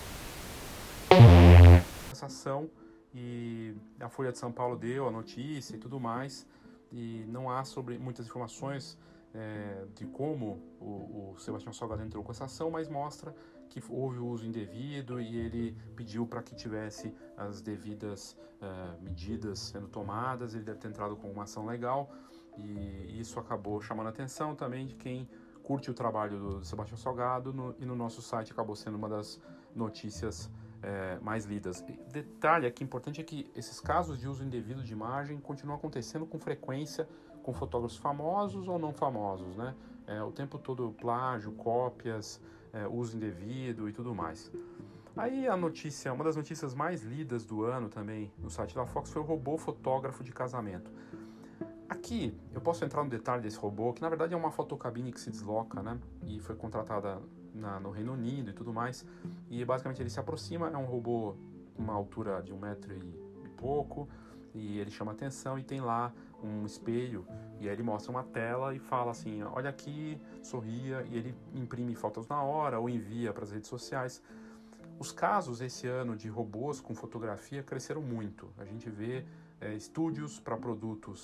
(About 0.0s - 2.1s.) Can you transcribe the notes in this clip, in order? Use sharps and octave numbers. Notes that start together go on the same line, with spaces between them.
F#3
A#2
F2